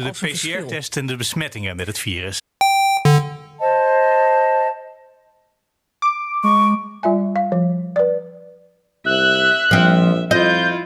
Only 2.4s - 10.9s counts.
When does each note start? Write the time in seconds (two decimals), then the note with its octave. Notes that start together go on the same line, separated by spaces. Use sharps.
2.61 G5
3.05 D3
3.59 C5 D#5 A5
6.02 D6 D7
6.44 G#3 C#6
7.03 G3 F4 E5 G#5
7.36 F5
7.52 F3
7.96 B4 D5
9.06 C2 E5 F#6
9.71 A#1 F3 C4 E5
10.31 F2 E4 F4 D#5 G6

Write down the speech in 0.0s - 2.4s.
de PCR-test en de besmettingen met het virus.